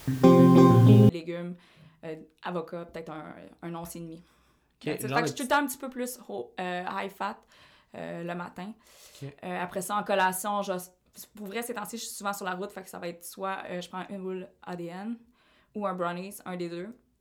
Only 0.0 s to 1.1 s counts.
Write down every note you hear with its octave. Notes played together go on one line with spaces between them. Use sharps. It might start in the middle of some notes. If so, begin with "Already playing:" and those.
C3
F3 C4 G4 C5
C3
F3 C4 G4 C5
A#2
G#3 C4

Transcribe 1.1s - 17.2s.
légumes, euh, avocat, peut-être un, un once et demi. Ok, Fait que je suis tout le temps un petit peu plus euh, high fat le matin. Ok. Euh, après ça, en collation, je, pour vrai, ces temps-ci, je suis souvent sur la route, fait que ça va être soit euh, je prends une boule ADN ou un brownies, un des deux.